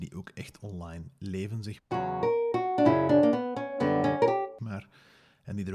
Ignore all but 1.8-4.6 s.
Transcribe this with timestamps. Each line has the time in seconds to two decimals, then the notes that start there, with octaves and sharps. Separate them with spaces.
1.91 E2 C#3 F#3 F#4
2.23 A#4
2.54 F#4
2.78 D4
2.85 F#2 C#3 F#3 E4
3.09 D4
3.23 A#3
3.33 B3
3.56 C#4
3.80 F#2 D3 G3 B3
4.04 C#4
4.22 A#4
4.28 G4